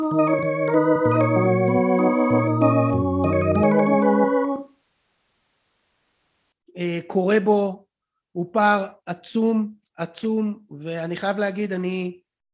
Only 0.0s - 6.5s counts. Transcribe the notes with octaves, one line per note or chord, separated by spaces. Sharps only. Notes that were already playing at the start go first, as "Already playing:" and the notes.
Already playing: D#4
D#3
D#5
C#5
D#3
A#4
D#4 B4
A#2
D#5
C#5
F#3
B3
D#4
A#2
C#4 D#5
F#2
D#3 D#5
C#5
D#5
G#3 D#5
C#5
B4
C#5
C#4
B4